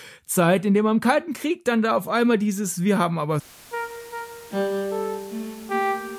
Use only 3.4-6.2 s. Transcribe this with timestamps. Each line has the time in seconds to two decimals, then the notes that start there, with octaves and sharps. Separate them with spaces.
3.73 A#4
4.11 A#4
4.52 G3
4.91 A4
5.31 A3
5.70 A#3 G4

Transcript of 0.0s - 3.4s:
Zeit, in der man im Kalten Krieg dann da auf einmal dieses, wir haben aber